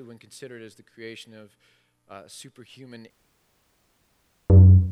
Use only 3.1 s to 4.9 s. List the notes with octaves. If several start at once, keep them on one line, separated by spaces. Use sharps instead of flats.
F#2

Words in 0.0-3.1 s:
when considered as the creation of uh, superhuman